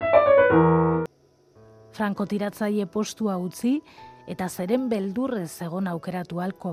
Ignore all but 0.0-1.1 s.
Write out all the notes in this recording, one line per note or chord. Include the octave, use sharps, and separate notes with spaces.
E5
D5
C#5
B4
E2 A#4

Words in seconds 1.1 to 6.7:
Franko tiratzaile postua utzi, eta zeren beldurrez egon aukeratu halko